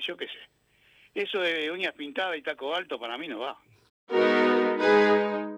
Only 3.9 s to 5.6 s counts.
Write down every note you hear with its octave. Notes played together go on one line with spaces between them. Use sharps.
G#3 B3 D#4 F#4 A#4
G#3 D#4 G#4 B4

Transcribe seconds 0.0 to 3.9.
Yo qué sé. Eso de uñas pintadas y taco alto para mí no va.